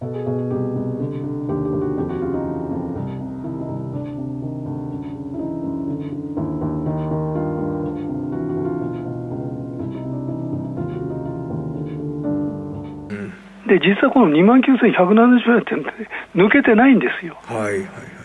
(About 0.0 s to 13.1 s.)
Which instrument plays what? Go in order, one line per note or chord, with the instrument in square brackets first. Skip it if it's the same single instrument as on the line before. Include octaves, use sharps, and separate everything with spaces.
[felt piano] B2 A4
G#4
B2 G#4
G#4
C2 G4
C2
D3
D3
D#2 G4
G4
D#2
F#4
F2 G4
F#4
C#3 F4
D#4
E3
F2
C2
C3
D#3 E4
D#4
C2
D#4
D2 D4
C3
D#3
D2
F#2
C#3
E4
E3 D#4
F#2
D3
D3
D#2 E4
D#2
D#3
D#3
G2 F4
G2
D2
C3
E3 F#4
F#4
D2
F4
B2
B2
C#2
C#2
C2 E4
D#4
C3
D4
E3 D#4
D4
C2 D#4
E4
D#2 F4
F#4
C#3
D#4
E3 F4
D#2
D3
D3
G2 D4
G2
D2